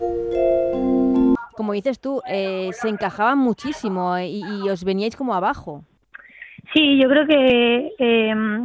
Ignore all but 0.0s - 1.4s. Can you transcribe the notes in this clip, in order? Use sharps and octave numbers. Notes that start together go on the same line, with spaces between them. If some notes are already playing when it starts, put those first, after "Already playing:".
Already playing: F4 A#4 F5
F4 C5 E5
G3 C4 F4 A#4
A3 C4 F4